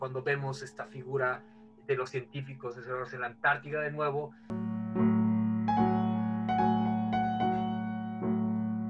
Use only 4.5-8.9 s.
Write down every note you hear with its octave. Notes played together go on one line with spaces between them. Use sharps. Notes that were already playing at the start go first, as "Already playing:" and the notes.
Already playing: A2 F#3
A2 F#3
G#5
A2 F#3 F#5
F#5
A2 F#3 G#5
F#5
F#5
A2 F#3 F#5
A2 F#3